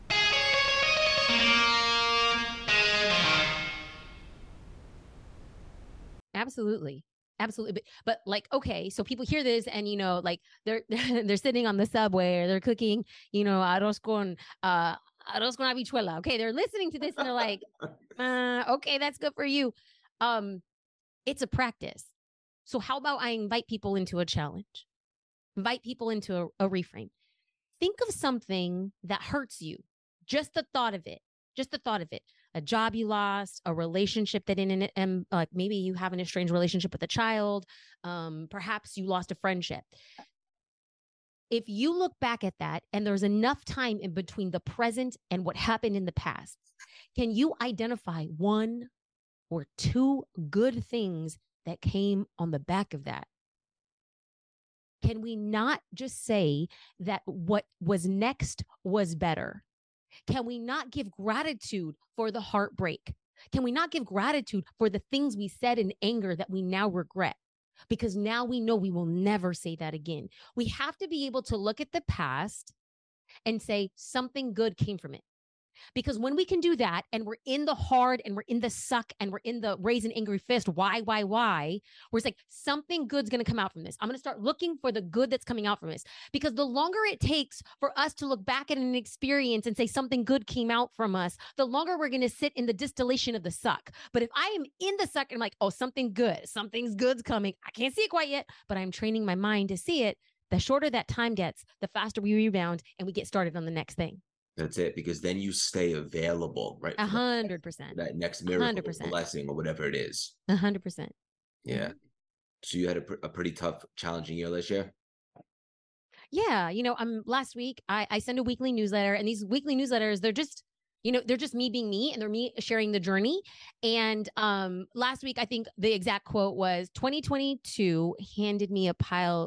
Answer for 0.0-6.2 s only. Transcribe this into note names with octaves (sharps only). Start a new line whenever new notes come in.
G#4
C#5
C#5
C#5
D#5
D#5
C#5
C#5
A#3
A#3
G#3
F3
D#3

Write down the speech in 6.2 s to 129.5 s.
Absolutely. Absolutely. But, but like, okay, so people hear this and, you know, like they're, they're sitting on the subway or they're cooking, you know, arroz con, uh, arroz con habichuela. Okay. They're listening to this and they're like, uh, okay, that's good for you. Um, it's a practice. So how about I invite people into a challenge? Invite people into a, a reframe think of something that hurts you. Just the thought of it. Just the thought of it. A job you lost, a relationship that it, and like maybe you have an estranged relationship with a child. Um, perhaps you lost a friendship. If you look back at that and there's enough time in between the present and what happened in the past, can you identify one or two good things that came on the back of that? Can we not just say that what was next was better? Can we not give gratitude for the heartbreak? Can we not give gratitude for the things we said in anger that we now regret? Because now we know we will never say that again. We have to be able to look at the past and say something good came from it. Because when we can do that and we're in the hard and we're in the suck and we're in the raise an angry fist, why, why, why? We're like, something good's going to come out from this. I'm going to start looking for the good that's coming out from this. Because the longer it takes for us to look back at an experience and say something good came out from us, the longer we're going to sit in the distillation of the suck. But if I am in the suck and I'm like, oh, something good, something's good's coming. I can't see it quite yet, but I'm training my mind to see it. The shorter that time gets, the faster we rebound and we get started on the next thing. That's it, because then you stay available, right? A hundred percent. That next miracle, 100%. blessing, or whatever it is. A hundred percent. Yeah. So you had a, pr- a pretty tough, challenging year this year. Yeah, you know, I'm um, last week I, I send a weekly newsletter, and these weekly newsletters they're just you know they're just me being me and they're me sharing the journey and um last week i think the exact quote was 2022 handed me a pile